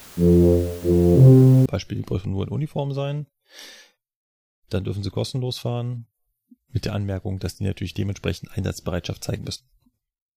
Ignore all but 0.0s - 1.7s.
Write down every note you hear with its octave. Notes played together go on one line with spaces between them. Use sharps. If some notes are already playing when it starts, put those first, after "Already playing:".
F2
F2
C3